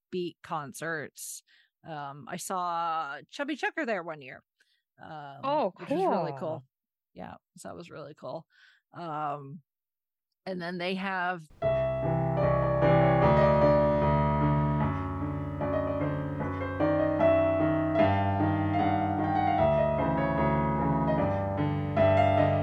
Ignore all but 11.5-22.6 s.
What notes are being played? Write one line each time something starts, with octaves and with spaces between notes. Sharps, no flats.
C2 E5
C3 E3
D5
C2 D#5
D5
C3 E3 D5
C#5
D2 D5
D#5
D5
D3 D5
D2
D3
F#2
D3
F#2 D5
D#5
D5
D3 C5
F#2 B4
C5
D#3 D5
D#5
F#2 E5
D#3
E5
G2 F5
D#3
F5
G2 F#5
D#3
G5
F#5
F5
D2 E5
D#5
C#3 E3 C5
C#5
D2 C#5
C#3 E3
D#5
G2 D5
D3
G2 E5
F5
D3 D#5